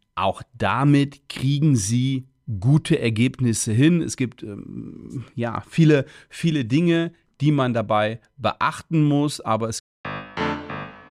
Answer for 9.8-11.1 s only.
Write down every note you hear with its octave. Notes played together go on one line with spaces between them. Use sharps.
G1
F2 D3 A3 D4
G1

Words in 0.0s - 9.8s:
auch damit kriegen Sie gute Ergebnisse hin. Es gibt ähm, ja viele, viele Dinge, die man dabei beachten muss, aber es